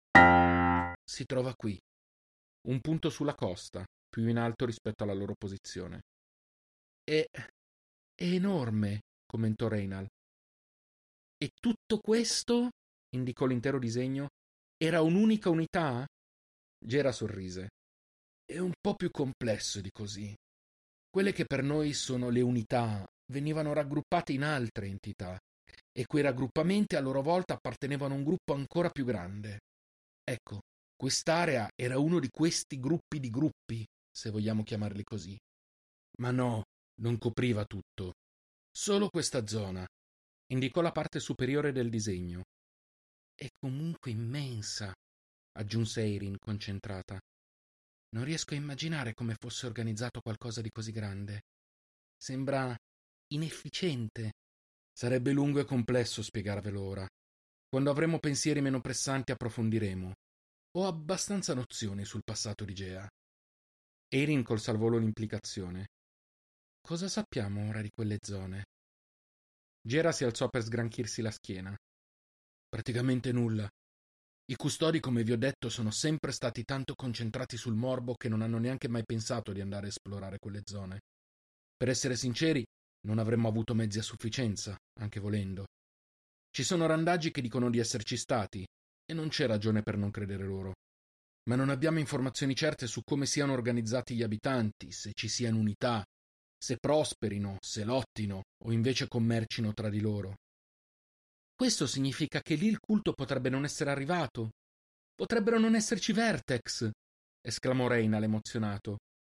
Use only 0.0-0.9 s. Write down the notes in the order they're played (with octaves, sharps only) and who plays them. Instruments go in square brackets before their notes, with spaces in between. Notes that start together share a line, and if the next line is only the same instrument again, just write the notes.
[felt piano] F2 G5 F6 A#6 B6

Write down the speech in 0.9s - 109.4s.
si trova qui. Un punto sulla costa, più in alto rispetto alla loro posizione. È, è enorme, commentò Reynal. E tutto questo, indicò l'intero disegno, era un'unica unità? Gera sorrise. È un po' più complesso di così. Quelle che per noi sono le unità venivano raggruppate in altre entità e quei raggruppamenti a loro volta appartenevano a un gruppo ancora più grande. Ecco, quest'area era uno di questi gruppi di gruppi se vogliamo chiamarli così. Ma no, non copriva tutto. Solo questa zona. Indicò la parte superiore del disegno. È comunque immensa, aggiunse Erin concentrata. Non riesco a immaginare come fosse organizzato qualcosa di così grande. Sembra inefficiente. Sarebbe lungo e complesso spiegarvelo ora. Quando avremo pensieri meno pressanti approfondiremo. Ho abbastanza nozioni sul passato di Gea. Erin colse al volo l'implicazione. Cosa sappiamo ora di quelle zone? Gera si alzò per sgranchirsi la schiena. Praticamente nulla. I custodi, come vi ho detto, sono sempre stati tanto concentrati sul morbo che non hanno neanche mai pensato di andare a esplorare quelle zone. Per essere sinceri, non avremmo avuto mezzi a sufficienza, anche volendo. Ci sono randaggi che dicono di esserci stati, e non c'è ragione per non credere loro. Ma non abbiamo informazioni certe su come siano organizzati gli abitanti, se ci siano unità, se prosperino, se lottino o invece commercino tra di loro. Questo significa che lì il culto potrebbe non essere arrivato. Potrebbero non esserci Vertex, esclamò Reynal emozionato.